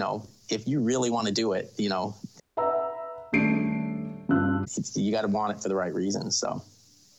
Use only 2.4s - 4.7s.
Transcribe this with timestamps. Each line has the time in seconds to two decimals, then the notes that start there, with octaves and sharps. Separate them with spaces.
2.57 B4 E5 F#5 A#5 E6
3.32 D#1 A3 D4 A4 C7 D7
4.29 G2 D4 F4 E6 F#6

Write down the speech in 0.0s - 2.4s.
know, if you really want to do it, you know,